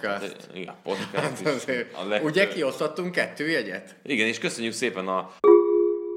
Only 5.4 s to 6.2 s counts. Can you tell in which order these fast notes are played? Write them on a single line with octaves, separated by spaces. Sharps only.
G#4 F4 G4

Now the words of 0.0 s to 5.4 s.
Tehát, igen, a podcast Hát azért, A legtöbb- ugye kiosztottunk kettő jegyet? igen, és köszönjük szépen a,